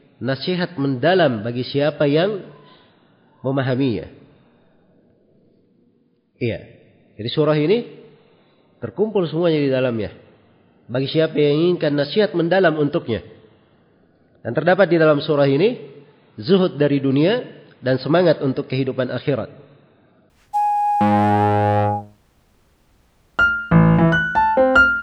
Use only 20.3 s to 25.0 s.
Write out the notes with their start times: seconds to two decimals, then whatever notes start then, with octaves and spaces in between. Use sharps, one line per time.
20.54 G#5
21.01 G#2
23.39 F6
23.71 A1
23.98 E3
24.12 F#6
24.35 A5
24.57 C4
24.76 F6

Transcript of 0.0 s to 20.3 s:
nasihat mendalam bagi siapa yang memahaminya. Iya. Jadi surah ini terkumpul semuanya di dalamnya. Bagi siapa yang inginkan nasihat mendalam untuknya. Dan terdapat di dalam surah ini zuhud dari dunia dan semangat untuk kehidupan akhirat.